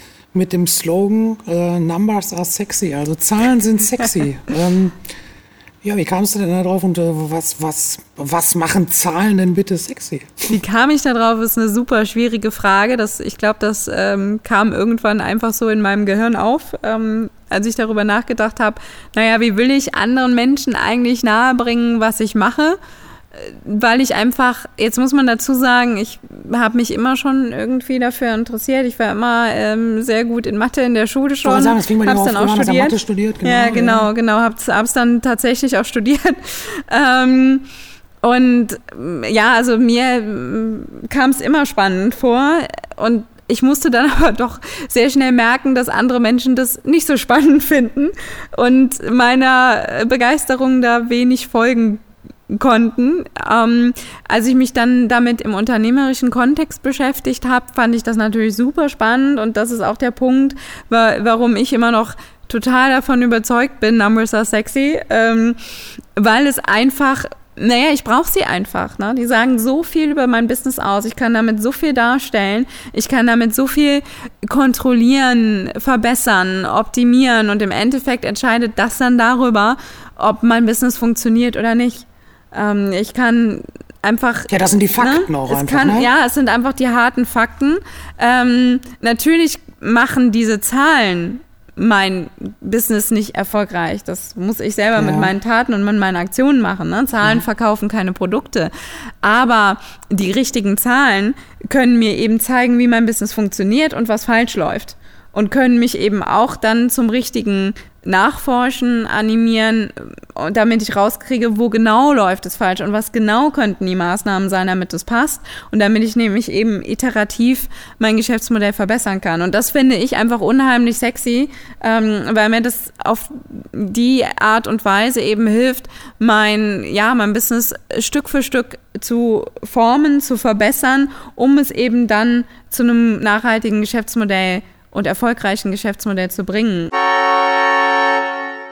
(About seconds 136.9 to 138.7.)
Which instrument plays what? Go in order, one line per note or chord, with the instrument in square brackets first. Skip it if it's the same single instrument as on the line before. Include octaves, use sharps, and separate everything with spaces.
[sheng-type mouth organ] C#4 F#4 A4 G5 A#5 C#6